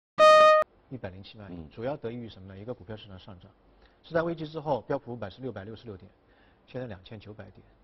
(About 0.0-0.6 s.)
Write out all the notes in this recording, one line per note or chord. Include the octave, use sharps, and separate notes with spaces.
D#5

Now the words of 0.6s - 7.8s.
一百零七万亿，主要得益于什么呢？一个股票市场上涨，次贷危机之后，标普五百是六百六十六点，现在两千九百点，